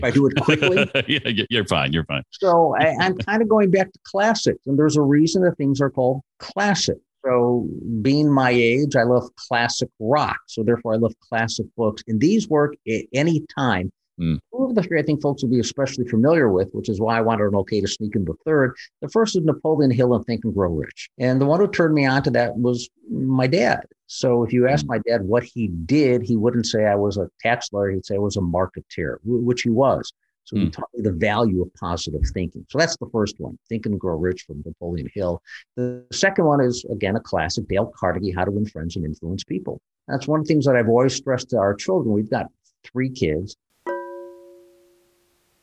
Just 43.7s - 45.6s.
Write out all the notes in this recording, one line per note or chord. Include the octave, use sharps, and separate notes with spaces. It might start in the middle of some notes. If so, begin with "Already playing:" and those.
F4 C#5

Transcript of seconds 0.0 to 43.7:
I do it quickly? yeah, you're fine. You're fine. So I, I'm kind of going back to classics, and there's a reason that things are called classic. So, being my age, I love classic rock. So, therefore, I love classic books. And these work at any time. Mm. Two of the three I think folks will be especially familiar with, which is why I wanted an okay to sneak in the third. The first is Napoleon Hill and Think and Grow Rich. And the one who turned me on to that was my dad. So if you ask mm. my dad what he did, he wouldn't say I was a tax lawyer. He'd say I was a marketeer, which he was. So he mm. taught me the value of positive thinking. So that's the first one, Think and Grow Rich from Napoleon Hill. The second one is, again, a classic, Dale Carnegie, How to Win Friends and Influence People. That's one of the things that I've always stressed to our children. We've got three kids,